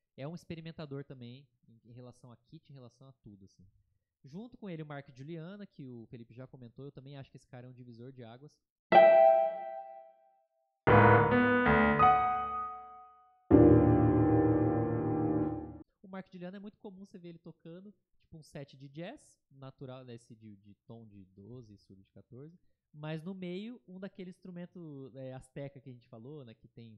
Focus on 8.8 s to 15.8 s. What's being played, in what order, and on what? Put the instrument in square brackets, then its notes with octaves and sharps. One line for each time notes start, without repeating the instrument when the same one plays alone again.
[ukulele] E5 G5
[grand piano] D1 G#2 A#3 B4
B3
D2
F#5 D#6
[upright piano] A1 D#2 A#2 A#3 D4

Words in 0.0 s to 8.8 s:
É um experimentador também em, em relação a kit, em relação a tudo, assim. Junto com ele, o Mark Juliana, que o Felipe já comentou, eu também acho que esse cara é um divisor de águas.